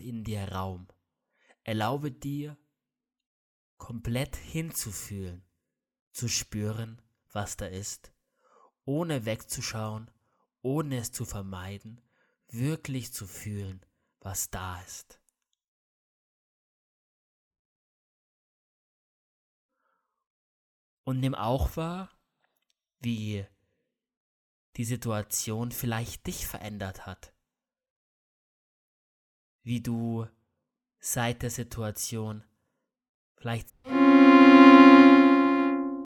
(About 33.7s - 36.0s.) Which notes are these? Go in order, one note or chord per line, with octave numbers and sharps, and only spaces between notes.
C4 C#4 F4